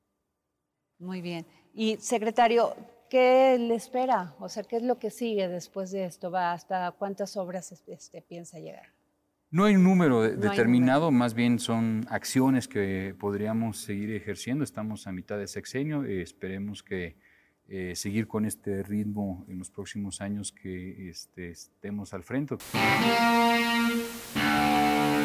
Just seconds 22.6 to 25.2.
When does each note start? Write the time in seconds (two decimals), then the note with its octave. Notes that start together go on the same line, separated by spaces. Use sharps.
22.74 A2 G3
23.01 A#3
24.36 D2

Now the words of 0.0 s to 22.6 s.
Muy bien. Y secretario, ¿qué le espera? O sea, ¿qué es lo que sigue después de esto? ¿Va hasta cuántas obras este, piensa llegar? No hay un número determinado, más bien son acciones que podríamos seguir ejerciendo. Estamos a mitad de sexenio, eh, esperemos que eh, seguir con este ritmo en los próximos años que este, estemos al frente o